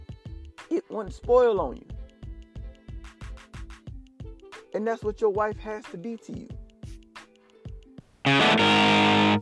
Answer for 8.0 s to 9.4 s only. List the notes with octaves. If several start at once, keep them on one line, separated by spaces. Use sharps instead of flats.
C#3
E3 G#3 A3 B3 D4
G#2 A#4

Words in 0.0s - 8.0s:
it wouldn't spoil on you. And that's what your wife has to be to you.